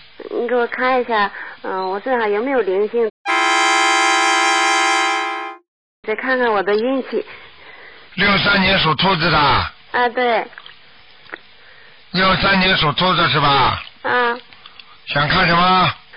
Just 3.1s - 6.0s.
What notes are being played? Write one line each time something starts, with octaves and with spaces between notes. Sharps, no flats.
E4 F4 G#4 G5